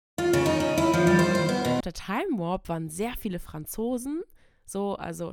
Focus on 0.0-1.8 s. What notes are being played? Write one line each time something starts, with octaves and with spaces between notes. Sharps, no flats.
F4
C#3
D#4
C#4
E4
F3
G3
C5
C5
B3
B2